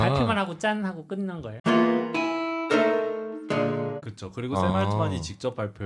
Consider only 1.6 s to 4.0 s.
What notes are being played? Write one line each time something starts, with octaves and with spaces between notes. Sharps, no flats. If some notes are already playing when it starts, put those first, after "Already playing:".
E3 G#3 A#3 B3 F4 C6
E4 G#5
A3 B3 D#4 A4 A#4 C5
A#2 D3 G#3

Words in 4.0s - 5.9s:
그렇죠. 그리고 아. 샘 알트만이 직접 발표했고.